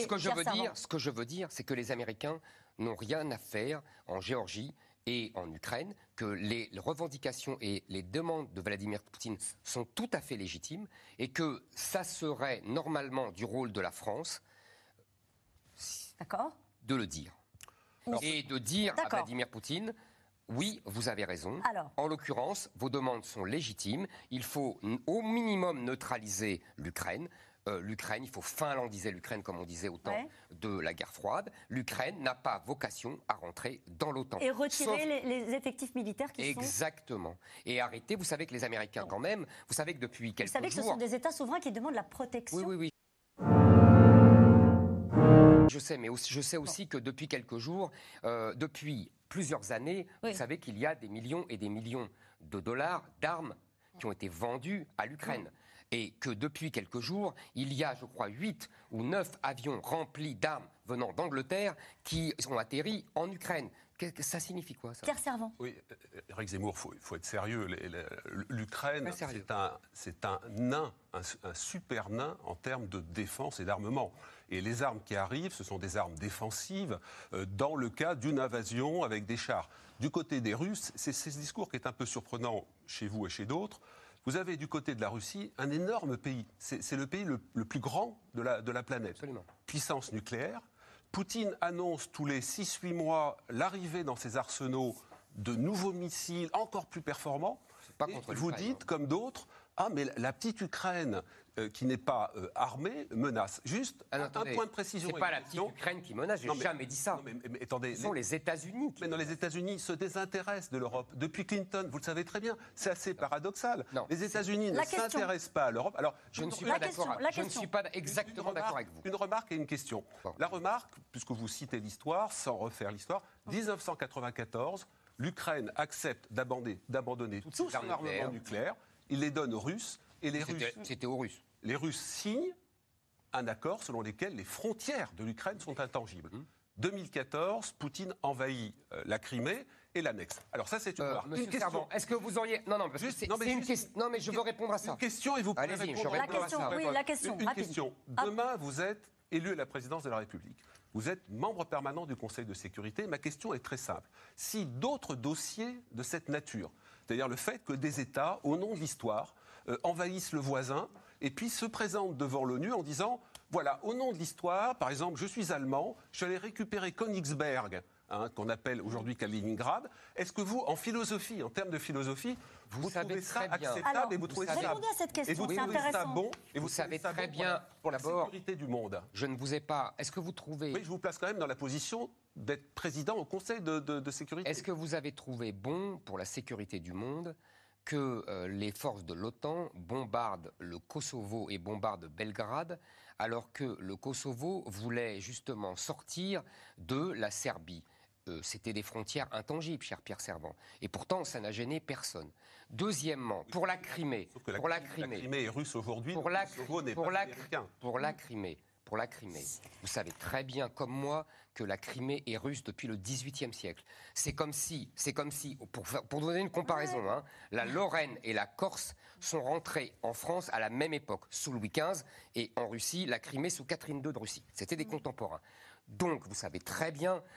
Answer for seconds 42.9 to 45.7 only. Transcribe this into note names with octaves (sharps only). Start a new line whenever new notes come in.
C2 F#2 A2 D3 F3 A#3
B1 G2 A#2 D3 D#3